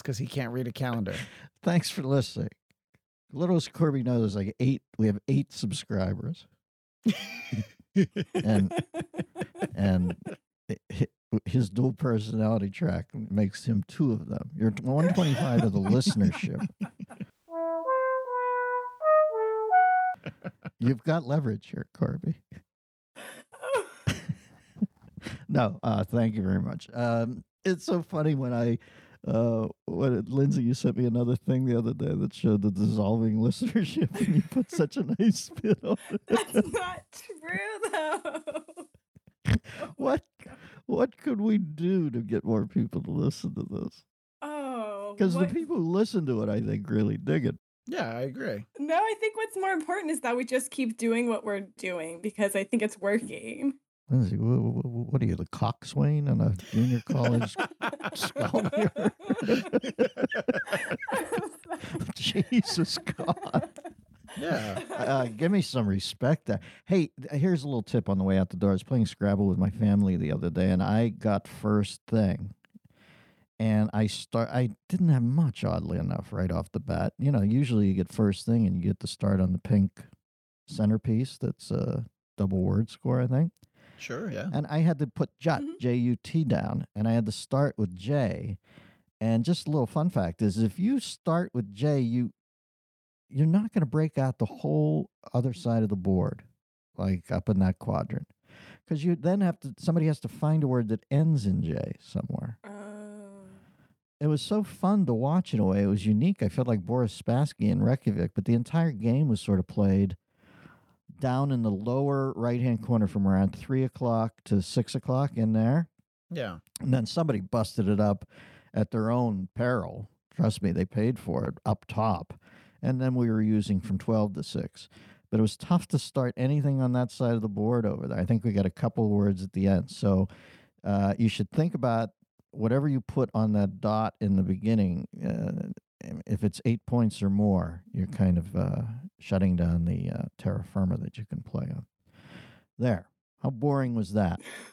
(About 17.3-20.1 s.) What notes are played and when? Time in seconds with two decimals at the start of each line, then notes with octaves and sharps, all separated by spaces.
17.50 E4
17.85 C5
18.26 B4
19.03 D#5
19.32 A4
19.71 F#5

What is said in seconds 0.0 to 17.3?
because he can't read a calendar. Thanks for listening. Little as Corby knows, like eight. We have eight subscribers, and and his dual personality track makes him two of them. You're 125 of the listenership.